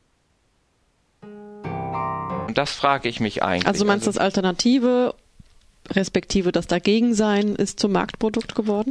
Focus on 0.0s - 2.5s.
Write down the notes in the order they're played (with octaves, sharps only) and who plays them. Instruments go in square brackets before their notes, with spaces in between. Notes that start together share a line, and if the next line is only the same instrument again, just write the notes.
[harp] G#3
C2 G2 E3 B3 G4 C#7
E5 A#5 C6 D6
E1 F#2 F#3 G3 C5